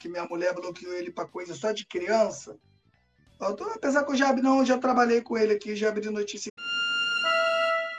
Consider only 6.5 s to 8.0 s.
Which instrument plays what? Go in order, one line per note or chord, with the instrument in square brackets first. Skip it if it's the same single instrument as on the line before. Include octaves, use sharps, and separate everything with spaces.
[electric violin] F6
[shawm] E5